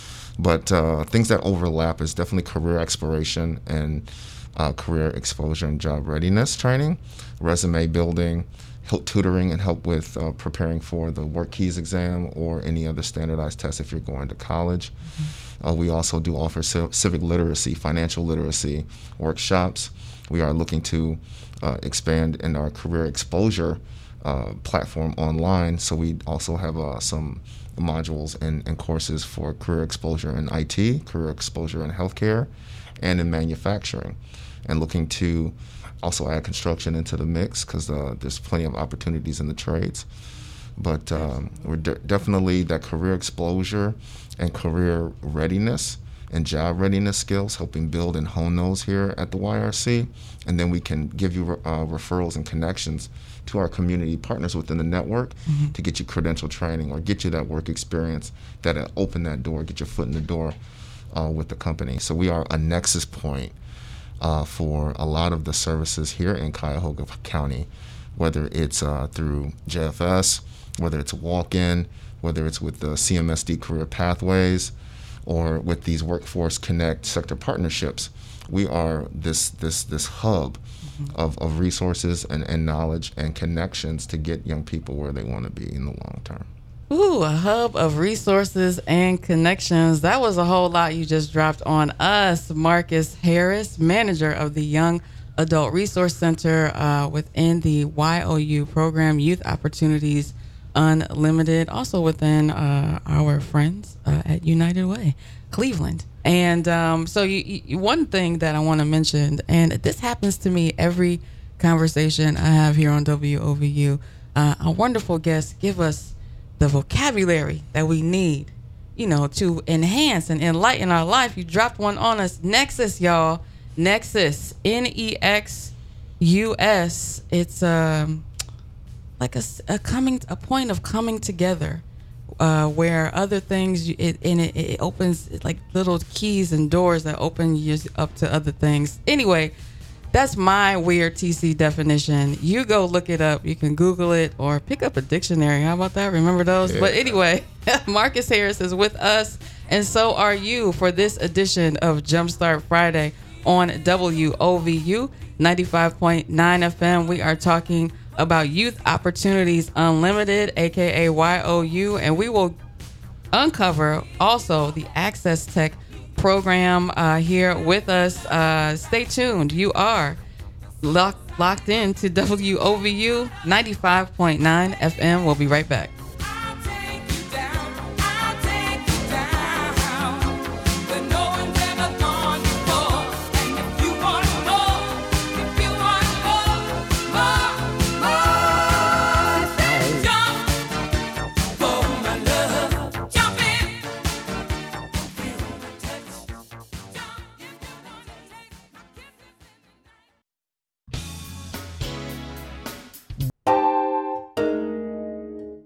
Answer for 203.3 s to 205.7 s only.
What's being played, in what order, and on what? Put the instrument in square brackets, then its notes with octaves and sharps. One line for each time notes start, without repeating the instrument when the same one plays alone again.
[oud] D#4 G4 [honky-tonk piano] C5 G5 A5
[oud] D2 G#3 A#4 [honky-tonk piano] D#4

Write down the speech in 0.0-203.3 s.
But uh, things that overlap is definitely career exploration and uh, career exposure and job readiness training, resume building, help tutoring, and help with uh, preparing for the WorkKeys exam or any other standardized test if you're going to college. Uh, we also do offer civ- civic literacy, financial literacy workshops. We are looking to uh, expand in our career exposure uh, platform online. So we also have uh, some modules and, and courses for career exposure in IT, career exposure in healthcare, and in manufacturing, and looking to also add construction into the mix because uh, there's plenty of opportunities in the trades. But um, we're de- definitely that career exposure and career readiness and job readiness skills, helping build and hone those here at the YRC. And then we can give you uh, referrals and connections to our community partners within the network to get you credential training or get you that work experience that uh, open that door, get your foot in the door uh, with the company. So we are a nexus point uh, for a lot of the services here in Cuyahoga County, whether it's uh, through JFS, whether it's walk-in, whether it's with the CMSD Career Pathways, or with these Workforce Connect sector partnerships. We are this this this hub of, of resources and, and knowledge and connections to get young people where they want to be in the long term. Ooh, a hub of resources and connections. That was a whole lot you just dropped on us. Marcus Harris, manager of the Young Adult Resource Center uh, within the YOU program, Youth Opportunities Unlimited, also within uh, our friends uh, at United Way, Cleveland. And um, so, you, you, one thing that I want to mention, and this happens to me every conversation I have here on WOVU, uh, our wonderful guests give us the vocabulary that we need, you know, to enhance and enlighten our life. You dropped one on us. Nexus, y'all. Nexus. N E X U S. It's um like a, a coming a point of coming together. Uh, where other things it and it, it opens like little keys and doors that open you up to other things. Anyway, that's my weird TC definition. You go look it up. You can Google it or pick up a dictionary. How about that? Remember those? But anyway, Marcus Harris is with us, and so are you for this edition of Jumpstart Friday on WOVU 95.9 FM. We are talking about Youth Opportunities Unlimited, aka YOU, and we will uncover also the Access Tech program uh, here with us. Uh, stay tuned. You are locked locked in to WOVU 95.9 FM. We'll be right back.